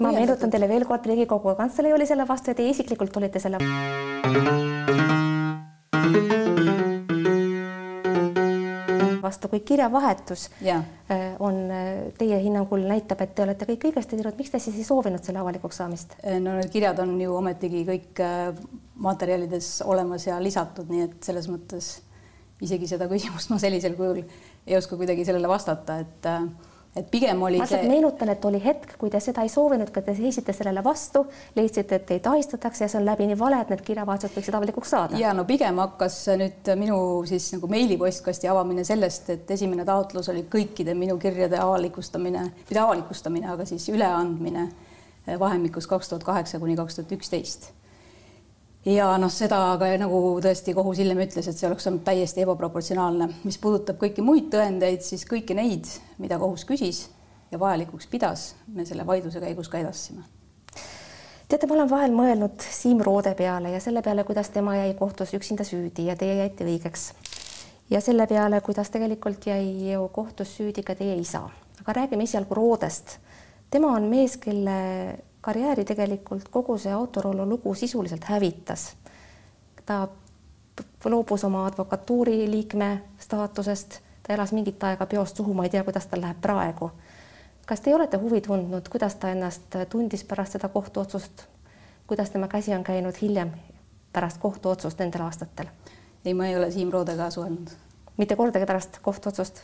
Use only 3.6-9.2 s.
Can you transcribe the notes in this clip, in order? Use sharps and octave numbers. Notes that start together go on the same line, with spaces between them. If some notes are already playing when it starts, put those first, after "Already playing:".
Already playing: C#3
C3
C#3
D3
C#3
D#3
D#3
D#3
E3
G#3
A3
F3
E3
G3
F#3
E3
F#3
F#3
F3
F#3
F#3
G3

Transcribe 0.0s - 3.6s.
ma meenutan teile veel kord, Riigikogu Kantselei oli selle vastu ja teie isiklikult olite selle